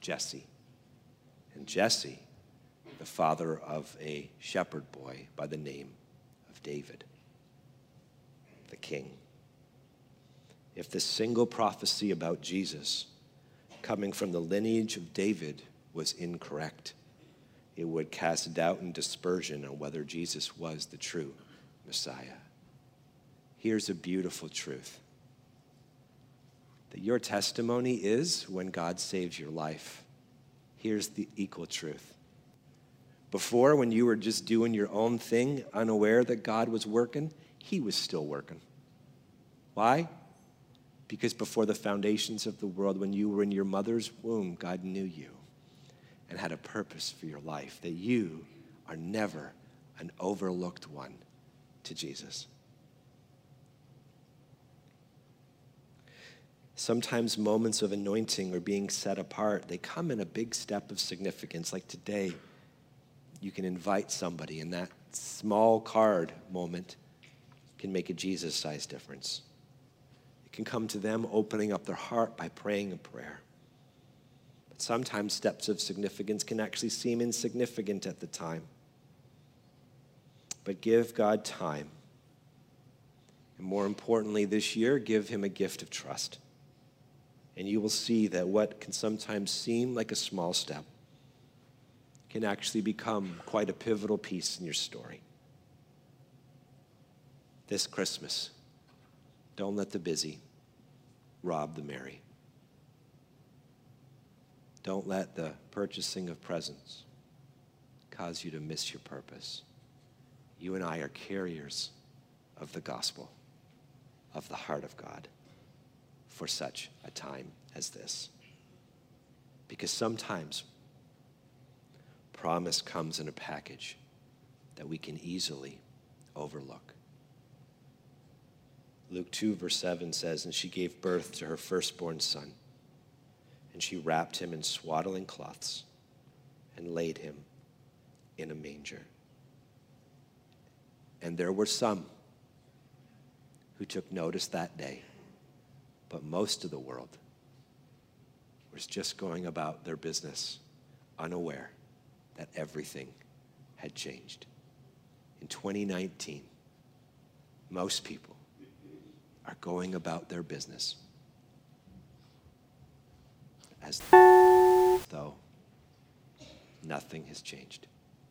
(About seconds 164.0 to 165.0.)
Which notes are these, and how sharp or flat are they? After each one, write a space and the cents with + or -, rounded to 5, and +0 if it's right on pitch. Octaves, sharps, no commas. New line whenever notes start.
F#4 -15 A5 +0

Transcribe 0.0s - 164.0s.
Jesse, and Jesse the father of a shepherd boy by the name of David, the king. If this single prophecy about Jesus coming from the lineage of David was incorrect, it would cast doubt and dispersion on whether Jesus was the true Messiah here's a beautiful truth that your testimony is when God saves your life. Here's the equal truth. Before, when you were just doing your own thing, unaware that God was working, He was still working. Why? Because before the foundations of the world, when you were in your mother's womb, God knew you and had a purpose for your life, that you are never an overlooked one to Jesus. Sometimes moments of anointing or being set apart, they come in a big step of significance. Like today, you can invite somebody, and that small card moment can make a Jesus sized difference. It can come to them opening up their heart by praying a prayer. But sometimes steps of significance can actually seem insignificant at the time. But give God time. And more importantly, this year, give Him a gift of trust. And you will see that what can sometimes seem like a small step can actually become quite a pivotal piece in your story. This Christmas, don't let the busy rob the merry. Don't let the purchasing of presents cause you to miss your purpose. You and I are carriers of the gospel, of the heart of God, for such a time as this. Because sometimes promise comes in a package that we can easily overlook. Luke 2, verse 7 says, And she gave birth to her firstborn son, and she wrapped him in swaddling cloths and laid him in a manger. And there were some who took notice that day, but most of the world was just going about their business, unaware that everything had changed. In 2019, most people are going about their business as